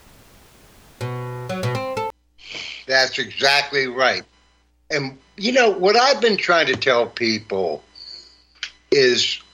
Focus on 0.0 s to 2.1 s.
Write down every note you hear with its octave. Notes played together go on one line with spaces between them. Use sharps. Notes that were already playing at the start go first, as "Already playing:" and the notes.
B2
F#3
B2
C4
A4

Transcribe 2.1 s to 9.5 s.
That's exactly right. And you know what I've been trying to tell people is